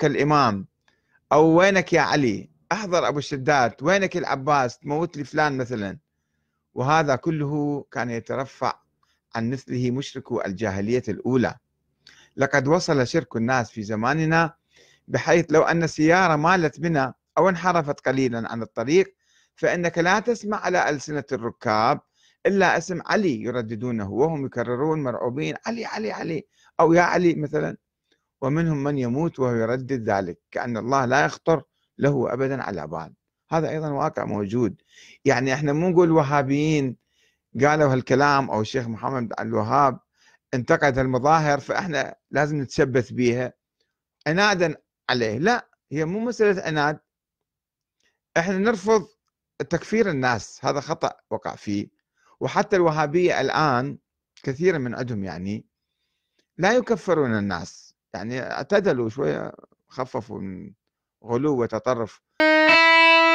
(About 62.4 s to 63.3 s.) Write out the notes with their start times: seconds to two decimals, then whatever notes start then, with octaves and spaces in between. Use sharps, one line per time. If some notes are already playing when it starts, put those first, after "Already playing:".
Already playing: D#4
62.69 E4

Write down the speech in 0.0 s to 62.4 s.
الإمام أو وينك يا علي؟ أحضر أبو الشداد وينك العباس؟ تموت لي فلان مثلا. وهذا كله كان يترفع عن مثله مشركو الجاهلية الأولى. لقد وصل شرك الناس في زماننا بحيث لو أن السيارة مالت بنا أو انحرفت قليلا عن الطريق فإنك لا تسمع على ألسنة الركاب إلا اسم علي يرددونه وهم يكررون مرعوبين علي علي علي. أو يا علي مثلا. ومنهم من يموت وهو يردد ذلك كأن الله لا يخطر له ابدا على بال هذا أيضا واقع موجود. يعني إحنا مو نقول وهابيين قالوا هالكلام أو الشيخ محمد بن الوهاب انتقد المظاهر فإحنا لازم نتشبث بها عنادا عليه. لا هي مو مسألة عناد. إحنا نرفض تكفير الناس. هذا خطأ وقع فيه. وحتى الوهابية الآن كثير من عندهم يعني لا يكفرون الناس. يعني اعتدلوا شوية خففوا من غلو وتطرف